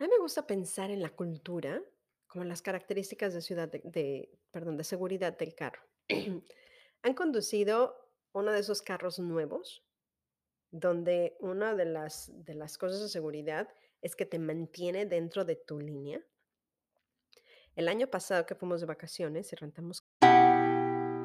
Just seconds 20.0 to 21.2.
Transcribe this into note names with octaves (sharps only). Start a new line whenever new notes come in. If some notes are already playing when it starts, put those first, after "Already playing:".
B2 E4 G4 F#5